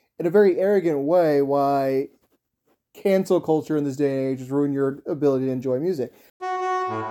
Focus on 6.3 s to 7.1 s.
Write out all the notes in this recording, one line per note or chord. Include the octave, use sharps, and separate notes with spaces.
F#4
F#4
A2